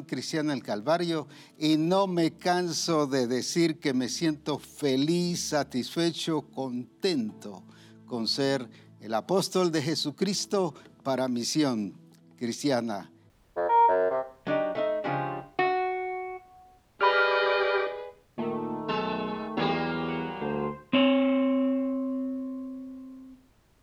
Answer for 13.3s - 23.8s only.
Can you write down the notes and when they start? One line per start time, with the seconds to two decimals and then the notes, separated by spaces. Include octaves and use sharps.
13.56 F2
13.69 A#4
13.88 F#2
14.11 C3
14.47 F#3 D4 D#4 G4
14.75 A3 D#4 E5
15.04 C#3 F3 G3 G#3 C#4 D4
15.59 F#4
17.01 G4 G#4 B4 D5 D#5 B5 F6
18.38 A#2 D#3 A3
18.88 B1 G#3 A4
19.57 E2 F#3 G3 A#3
20.09 F#5
20.41 D2 C5
20.93 C4 C#5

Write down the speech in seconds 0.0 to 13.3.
Cristiana el Calvario y no me canso de decir que me siento feliz, satisfecho, contento con ser el apóstol de Jesucristo para Misión Cristiana